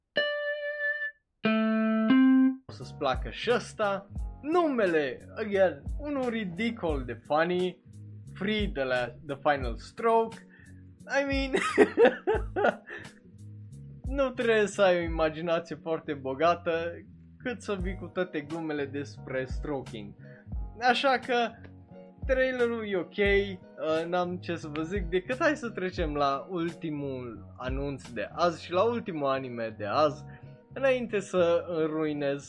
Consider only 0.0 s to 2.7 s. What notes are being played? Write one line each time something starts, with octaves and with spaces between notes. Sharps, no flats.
D5
A3
C4